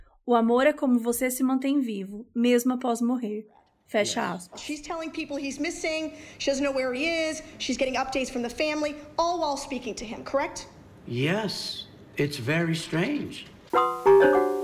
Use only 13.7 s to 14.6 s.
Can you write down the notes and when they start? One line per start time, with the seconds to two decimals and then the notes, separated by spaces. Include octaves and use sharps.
13.73 F4 B4 F#5 C6 D#6
14.06 G4 G#5 A#5 C#6
14.20 D4 C5 C#5 D#5
14.33 F#4 F#5 D6